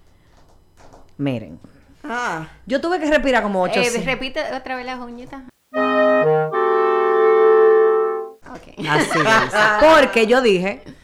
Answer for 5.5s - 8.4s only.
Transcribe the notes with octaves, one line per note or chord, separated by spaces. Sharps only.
G#2 C4 D#5
D#3
A3 C4 F#4 G4 A4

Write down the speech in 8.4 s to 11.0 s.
Ok. Así es. Porque yo dije,